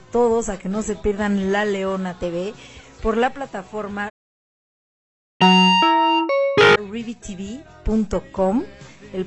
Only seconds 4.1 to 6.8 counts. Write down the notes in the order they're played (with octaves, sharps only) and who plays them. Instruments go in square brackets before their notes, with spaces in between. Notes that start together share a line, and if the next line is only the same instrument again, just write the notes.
[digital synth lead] F#3 [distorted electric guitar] A#5
[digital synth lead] E4
C#5
[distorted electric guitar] G#4 A#4